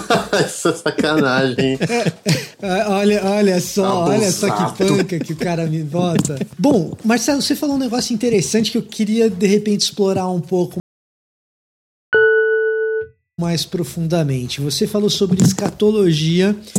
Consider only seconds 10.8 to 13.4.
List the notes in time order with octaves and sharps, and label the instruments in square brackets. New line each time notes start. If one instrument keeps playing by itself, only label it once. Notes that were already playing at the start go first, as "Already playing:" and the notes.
[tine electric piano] A4 F#6